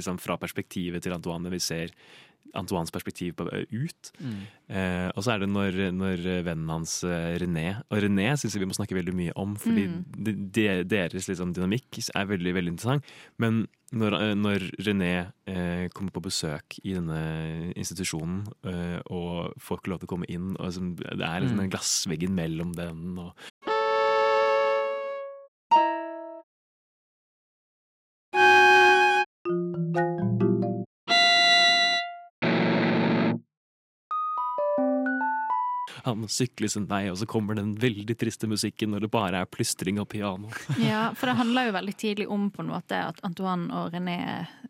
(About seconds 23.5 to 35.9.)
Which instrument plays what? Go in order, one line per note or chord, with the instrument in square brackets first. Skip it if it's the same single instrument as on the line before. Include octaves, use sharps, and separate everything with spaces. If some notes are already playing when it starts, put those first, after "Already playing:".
[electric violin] A4 [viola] C#5
[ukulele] E4 D#5 A#5
[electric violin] F#4 G6 [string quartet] G#5
[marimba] F3 F4
E3
F4 C5 F5 G#5 F#6 A#6
A#2 F#3 G3
F#3 G3 B3 E4 F4 G4
D5 F5
[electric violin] F5 B6
[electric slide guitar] A#2 E3 F#3 A3
[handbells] D#6
B5
D5
C4
F#6
A5
B5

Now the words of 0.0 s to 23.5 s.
liksom fra perspektivet til Antoine, vi ser Antoines perspektiv på, ut. Mm. Eh, og så er det når, når vennen hans eh, René Og René syns jeg vi må snakke veldig mye om, fordi Mm. de, de, deres liksom, dynamikk er veldig veldig interessant. Men når, eh, når René eh, kommer på besøk i denne institusjonen eh, og får ikke lov til å komme inn, og liksom, det er liksom Mm. den glassveggen mellom den, og